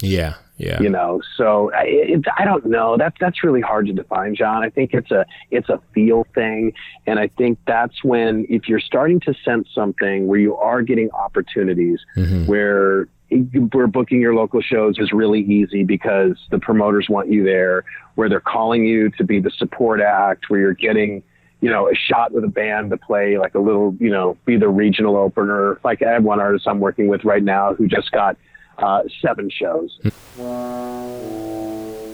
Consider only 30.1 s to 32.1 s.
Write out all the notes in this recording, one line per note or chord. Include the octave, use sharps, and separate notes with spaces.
B2
A2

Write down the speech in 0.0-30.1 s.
Yeah, yeah. You know, so it, I don't know. That's that's really hard to define, John. I think it's a it's a feel thing, and I think that's when if you're starting to sense something where you are getting opportunities mm-hmm. where where booking your local shows is really easy because the promoters want you there, where they're calling you to be the support act, where you're getting you know, a shot with a band to play like a little, you know, be the regional opener. Like I have one artist I'm working with right now who just got uh, seven shows, mm-hmm.